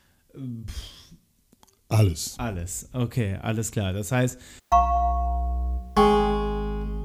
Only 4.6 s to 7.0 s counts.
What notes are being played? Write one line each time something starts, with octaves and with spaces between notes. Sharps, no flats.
B1 F5 A#5 C#6
G#1 G#3 G5 C#6